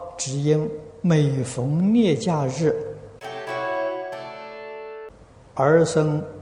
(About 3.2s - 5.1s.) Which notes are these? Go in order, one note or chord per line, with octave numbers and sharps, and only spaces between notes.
F#3 A3 F4 G4
E4 F#4 C#5
A3 D4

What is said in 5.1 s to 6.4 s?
儿孙